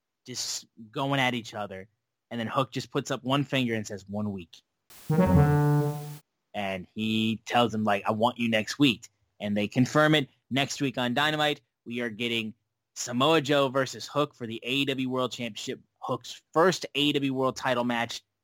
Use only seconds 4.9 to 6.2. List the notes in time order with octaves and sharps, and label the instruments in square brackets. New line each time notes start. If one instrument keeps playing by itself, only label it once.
[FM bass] D#3
F#3
F2
D3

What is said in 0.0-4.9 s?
just going at each other. And then Hook just puts up one finger and says one week.